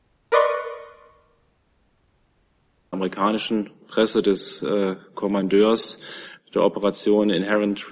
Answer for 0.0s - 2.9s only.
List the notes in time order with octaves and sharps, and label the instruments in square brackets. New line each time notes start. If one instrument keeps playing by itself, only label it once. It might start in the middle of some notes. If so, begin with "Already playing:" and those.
[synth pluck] A#4 B4 D5 D#5 C6 C#6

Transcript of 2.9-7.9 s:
amerikanischen Presse des äh, Kommandeurs der Operation Inherent